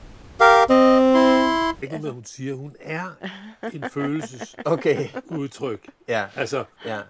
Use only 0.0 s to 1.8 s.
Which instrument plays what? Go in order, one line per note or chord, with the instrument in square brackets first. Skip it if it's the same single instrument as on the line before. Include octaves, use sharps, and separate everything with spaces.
[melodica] G4 A#4 F5
[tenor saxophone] C4 [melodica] D#5
[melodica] E4 C6